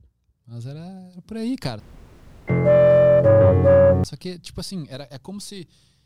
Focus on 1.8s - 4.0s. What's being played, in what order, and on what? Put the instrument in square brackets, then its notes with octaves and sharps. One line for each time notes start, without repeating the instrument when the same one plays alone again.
[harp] F1 C7
[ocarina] D5
[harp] G#2 [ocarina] C#5
[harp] F#2
[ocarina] C#5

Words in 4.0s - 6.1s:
Só que, tipo assim, era, é como se